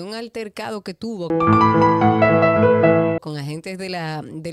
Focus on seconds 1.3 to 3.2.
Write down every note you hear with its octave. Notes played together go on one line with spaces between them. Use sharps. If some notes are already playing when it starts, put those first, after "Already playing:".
Already playing: E3
D6
A2
D6
B5
E3
B5
A2 F#5
E5
E3
E5
A2
B4
E3 E5